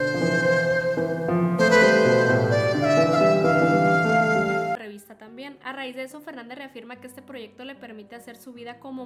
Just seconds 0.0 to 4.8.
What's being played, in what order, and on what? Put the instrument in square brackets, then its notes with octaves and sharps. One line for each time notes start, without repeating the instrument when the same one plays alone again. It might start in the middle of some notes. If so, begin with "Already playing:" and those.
Already playing: [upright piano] B2 D3 [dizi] C5
[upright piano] F3
E3
E3
F3
[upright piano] A3 [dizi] C5
[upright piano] A3 [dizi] B4
[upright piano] G3 [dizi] C5
[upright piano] B2
A2
[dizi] D5
[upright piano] D3
[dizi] F5
E5
[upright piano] E3
[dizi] F5
[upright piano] G3 [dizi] E5
[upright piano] E3 [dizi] F5
[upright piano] D3
E3
G3
A3
G3